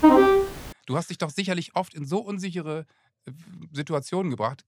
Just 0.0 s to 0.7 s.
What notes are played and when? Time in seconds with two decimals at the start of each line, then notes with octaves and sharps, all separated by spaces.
0.03 D#4
0.10 C4
0.16 G4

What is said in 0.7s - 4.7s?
Du hast dich doch sicherlich oft in so unsichere äh, Situationen gebracht.